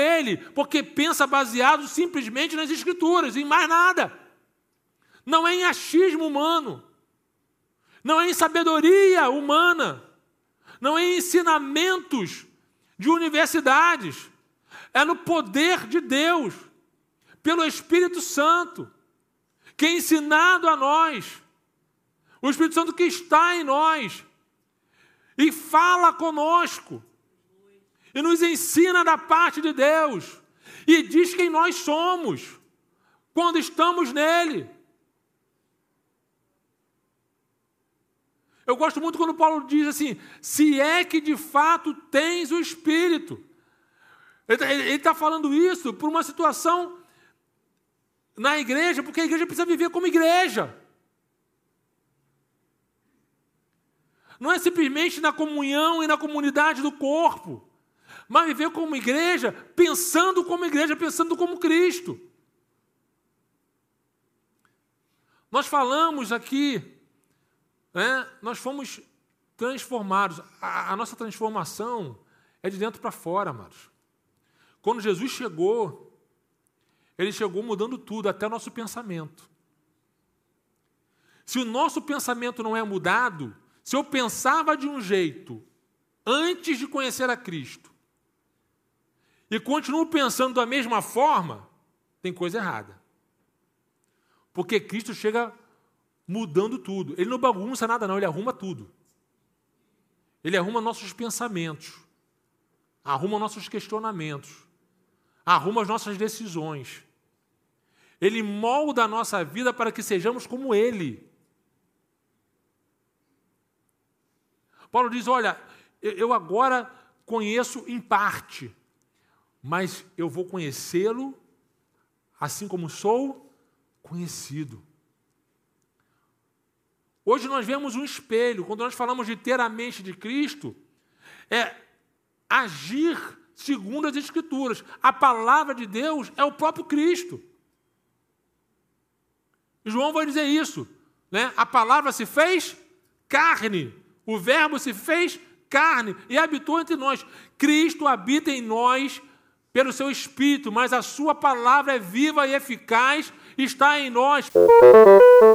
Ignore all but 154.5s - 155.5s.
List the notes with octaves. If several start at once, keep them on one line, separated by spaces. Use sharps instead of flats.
F2
A#4
B2
A3
G3
B4
A3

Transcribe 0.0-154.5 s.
ele, porque pensa baseado simplesmente nas Escrituras, em mais nada. Não é em achismo humano, não é em sabedoria humana, não é em ensinamentos de universidades, é no poder de Deus, pelo Espírito Santo, que é ensinado a nós, o Espírito Santo que está em nós e fala conosco e nos ensina da parte de Deus e diz quem nós somos quando estamos nele. Eu gosto muito quando Paulo diz assim: se é que de fato tens o Espírito. Ele está falando isso por uma situação na igreja, porque a igreja precisa viver como igreja. Não é simplesmente na comunhão e na comunidade do corpo mas viver como igreja, pensando como igreja, pensando como Cristo. Nós falamos aqui, né, nós fomos transformados. A, a nossa transformação é de dentro para fora, amados. Quando Jesus chegou, ele chegou mudando tudo, até o nosso pensamento. Se o nosso pensamento não é mudado, se eu pensava de um jeito antes de conhecer a Cristo, e continuo pensando da mesma forma, tem coisa errada. Porque Cristo chega mudando tudo. Ele não bagunça nada, não, ele arruma tudo. Ele arruma nossos pensamentos, arruma nossos questionamentos, arruma as nossas decisões. Ele molda a nossa vida para que sejamos como Ele. Paulo diz: Olha, eu agora conheço em parte, mas eu vou conhecê-lo assim como sou conhecido. Hoje nós vemos um espelho, quando nós falamos de ter a mente de Cristo, é agir segundo as Escrituras. A palavra de Deus é o próprio Cristo. João vai dizer isso. Né? A palavra se fez carne, o Verbo se fez carne e habitou entre nós. Cristo habita em nós pelo seu Espírito, mas a Sua palavra é viva e eficaz, está em nós,